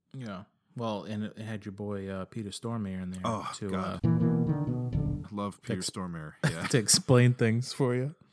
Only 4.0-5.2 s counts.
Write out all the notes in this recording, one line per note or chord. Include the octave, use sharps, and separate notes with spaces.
A#2 E3
B2 E3 A#3
D3 D#3
B2 B3
D#1 B1 D3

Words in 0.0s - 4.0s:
Yeah. Well, and it had your boy uh, Peter Stormare in there Oh, to God.